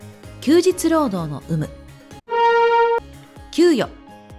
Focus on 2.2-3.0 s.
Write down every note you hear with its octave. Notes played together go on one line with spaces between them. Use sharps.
A#4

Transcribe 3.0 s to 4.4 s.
給与。